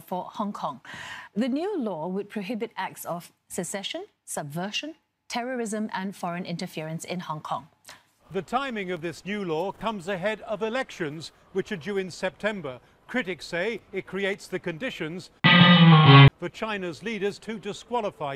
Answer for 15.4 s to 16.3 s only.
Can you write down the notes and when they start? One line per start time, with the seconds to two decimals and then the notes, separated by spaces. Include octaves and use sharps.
15.45 F3
15.61 F3
15.76 E3
15.91 D#3
16.06 C#3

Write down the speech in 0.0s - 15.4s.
for Hong Kong. The new law would prohibit acts of secession, subversion, terrorism, and foreign interference in Hong Kong. The timing of this new law comes ahead of elections, which are due in September. Critics say it creates the conditions